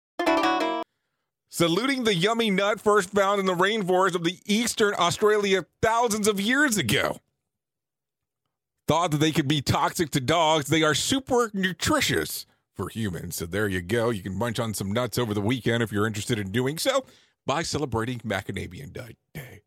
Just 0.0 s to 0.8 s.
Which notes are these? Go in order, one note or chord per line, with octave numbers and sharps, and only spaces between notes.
F4
D4 E4 F#4
G4
F#3 E4 F#4
A#3 E4